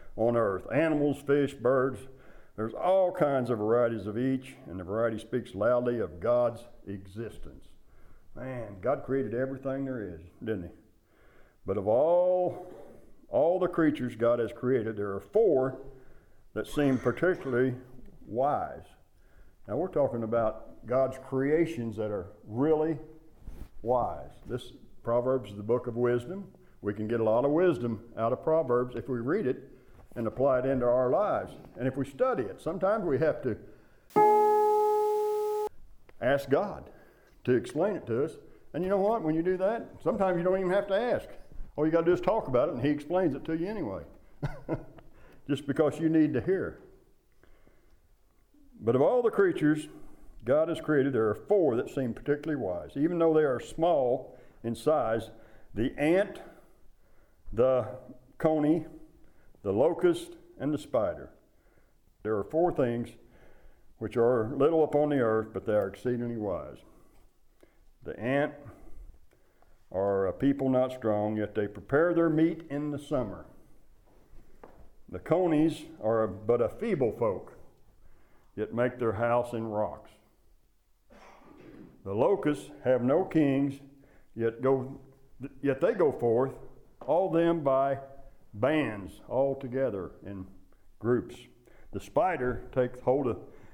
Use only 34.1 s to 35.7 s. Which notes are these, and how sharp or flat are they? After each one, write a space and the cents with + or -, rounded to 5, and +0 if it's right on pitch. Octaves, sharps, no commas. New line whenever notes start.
G#4 +30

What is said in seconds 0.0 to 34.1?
on earth animals, fish, birds. There's all kinds of varieties of each, and the variety speaks loudly of God's existence. Man, God created everything there is, didn't He? But of all, all the creatures God has created, there are four that seem particularly wise. Now we're talking about God's creations that are really wise. This Proverbs is the book of wisdom. We can get a lot of wisdom out of Proverbs if we read it and apply it into our lives. And if we study it, sometimes we have to